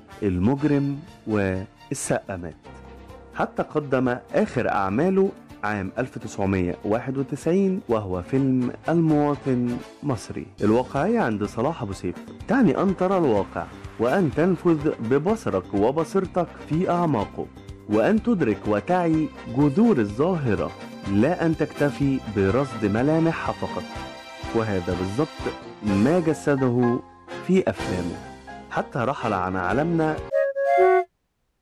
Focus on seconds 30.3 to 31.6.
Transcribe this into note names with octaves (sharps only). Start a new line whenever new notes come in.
C#5 D#5
C#5
F5
F#4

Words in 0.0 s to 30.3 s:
المجرم والسقا مات حتى قدم آخر أعماله عام 1991 وهو فيلم المواطن مصري. الواقعية عند صلاح أبو سيف. تعني أن ترى الواقع وأن تنفذ ببصرك وبصيرتك في أعماقه. وأن تدرك وتعي جذور الظاهرة لا أن تكتفي برصد ملامحها فقط. وهذا بالضبط ما جسده في أفلامه. حتى رحل عن عالمنا